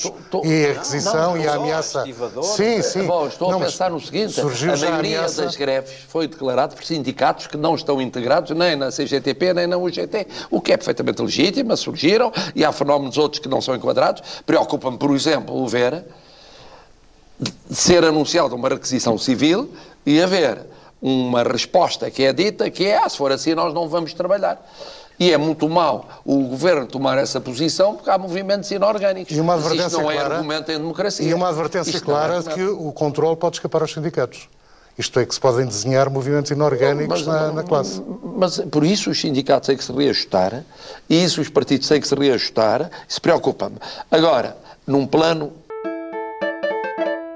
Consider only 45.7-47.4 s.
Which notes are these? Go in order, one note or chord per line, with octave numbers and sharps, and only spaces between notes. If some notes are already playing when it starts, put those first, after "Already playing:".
Already playing: A4
E4
A4
E4 D5
D5
A4
C5
E4 E5
D5